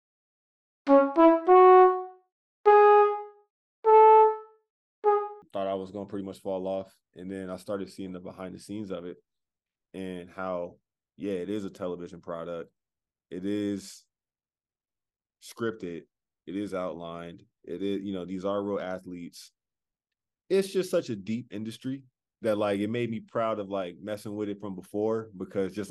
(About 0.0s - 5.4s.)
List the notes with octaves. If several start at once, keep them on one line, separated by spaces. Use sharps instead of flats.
C#4
E4
F#4
G#4
A4
G#4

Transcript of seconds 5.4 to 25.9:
thought I was gonna pretty much fall off. And then I started seeing the behind the scenes of it and how, yeah, it is a television product. It is scripted, it is outlined, it is, you know, these are real athletes it's just such a deep industry that like it made me proud of like messing with it from before because just